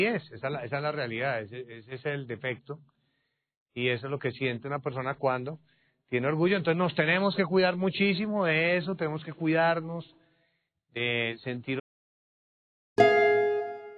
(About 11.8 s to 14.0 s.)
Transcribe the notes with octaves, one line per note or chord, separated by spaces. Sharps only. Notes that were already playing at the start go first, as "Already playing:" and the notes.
G#4 F5